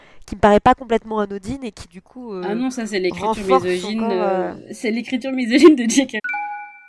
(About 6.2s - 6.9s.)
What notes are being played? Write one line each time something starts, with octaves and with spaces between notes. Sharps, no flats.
G#5 F#6 D7